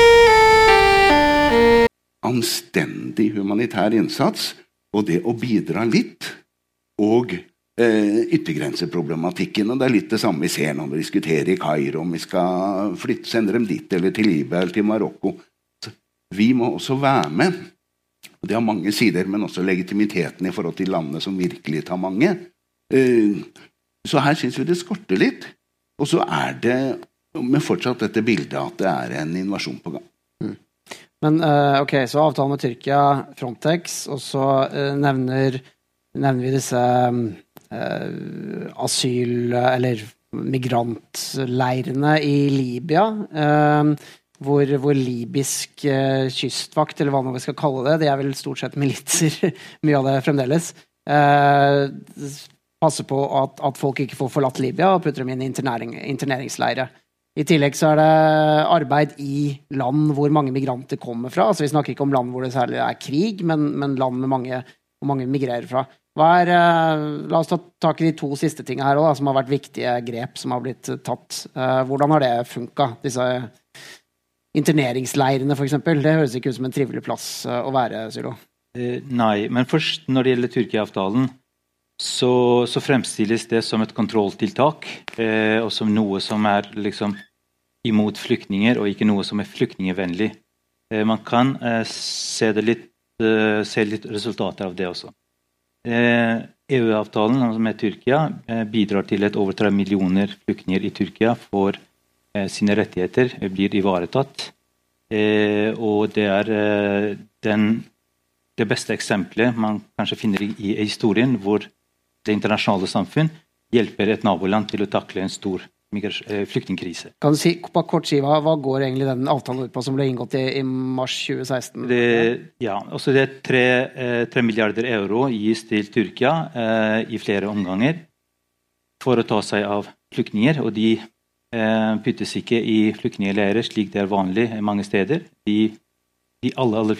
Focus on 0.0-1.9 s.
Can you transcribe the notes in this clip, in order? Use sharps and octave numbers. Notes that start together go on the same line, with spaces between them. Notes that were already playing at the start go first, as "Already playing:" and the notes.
Already playing: A#4
A4
G4
D4
A#3